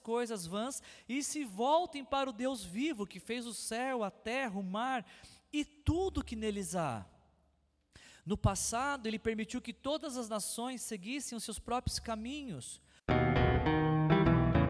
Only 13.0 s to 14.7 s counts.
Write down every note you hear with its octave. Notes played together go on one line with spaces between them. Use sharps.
D#2 B2
D1 A#1 F2 B2
D#3
E3 G3
B1 B2 E3
E2 A2 C#3 E3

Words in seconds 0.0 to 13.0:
coisas vãs e se voltem para o Deus vivo que fez o céu, a terra, o mar e tudo que neles há. No passado, ele permitiu que todas as nações seguissem os seus próprios caminhos.